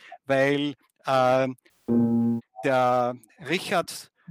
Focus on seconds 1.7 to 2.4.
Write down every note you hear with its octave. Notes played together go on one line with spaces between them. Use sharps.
A#2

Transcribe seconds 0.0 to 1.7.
weil äh,